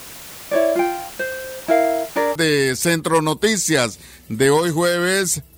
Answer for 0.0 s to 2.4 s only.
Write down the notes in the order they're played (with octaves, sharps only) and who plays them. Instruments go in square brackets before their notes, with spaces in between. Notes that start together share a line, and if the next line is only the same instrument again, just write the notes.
[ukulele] E4 C#5 D5
F4 G5
C5
E4 A#4 F5
D4 G#4 A#4 D5